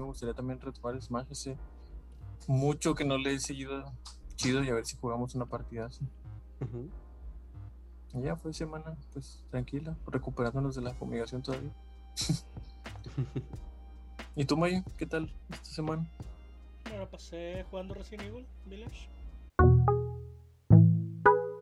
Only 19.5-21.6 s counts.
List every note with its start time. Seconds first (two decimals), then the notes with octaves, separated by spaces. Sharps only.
19.59 E2 B2 F#4
19.88 G#4
20.70 A2 E3
21.26 G#4 B4